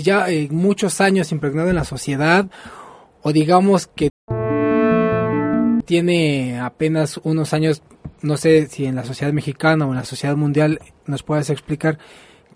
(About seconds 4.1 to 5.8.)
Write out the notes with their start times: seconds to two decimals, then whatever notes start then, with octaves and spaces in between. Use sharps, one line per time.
4.30 A#2 A3
4.50 D4
4.71 A#3
4.91 F3
5.12 A#2
5.33 D4
5.53 A#3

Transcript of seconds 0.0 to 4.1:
ya muchos años impregnado en la sociedad o digamos que